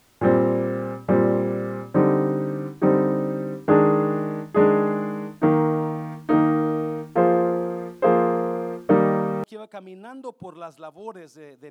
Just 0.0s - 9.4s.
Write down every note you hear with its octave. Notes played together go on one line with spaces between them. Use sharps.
A#2 G3 C4
A#2 G3 C4
D3 G3 C4 D#4 G4
D3 G3 C4 D#4 G4
D#3 G#3 D4 G#4
D#3 G#3 D4 G#4
D#3 A#3 D#4
D#3 A#3 D#4
F3 A#3 F4 G#4 C5
F3 A#3 F4 G#4 C5
D#3 G3 A#3 D#4